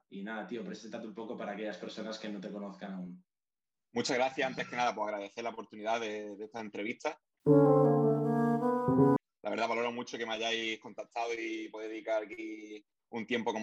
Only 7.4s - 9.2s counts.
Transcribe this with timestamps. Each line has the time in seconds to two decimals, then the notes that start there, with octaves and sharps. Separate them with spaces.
7.46 D3 C#4
7.65 C4
7.85 A#3
8.03 A3
8.22 A#3
8.60 B3
8.88 C3
8.97 C#3 B3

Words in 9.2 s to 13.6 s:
La verdad, valoro mucho que me hayáis contactado y poder dedicar aquí un tiempo con